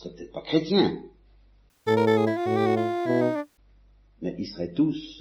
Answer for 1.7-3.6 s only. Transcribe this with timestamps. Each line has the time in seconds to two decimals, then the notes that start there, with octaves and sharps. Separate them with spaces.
1.87 A2 A4
1.97 A#4
2.07 A4
2.17 G#4
2.27 E4
2.37 F4
2.46 A2 F#4
2.57 G4
2.66 F#4
2.76 F4
3.06 B2 E4
3.21 D#4
3.36 D4